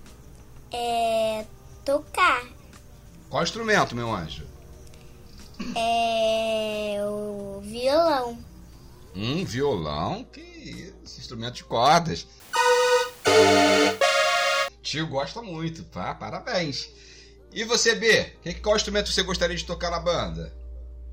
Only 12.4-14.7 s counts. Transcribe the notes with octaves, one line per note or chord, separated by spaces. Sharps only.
B4 A#5 D#6 F#6
G2 A4 D#5 F5 F#6 C#7
C#5 D#5 F5